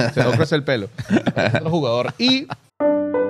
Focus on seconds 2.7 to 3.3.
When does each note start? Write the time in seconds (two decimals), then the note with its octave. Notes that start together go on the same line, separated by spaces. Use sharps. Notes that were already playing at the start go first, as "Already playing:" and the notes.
2.80 D4
3.14 B4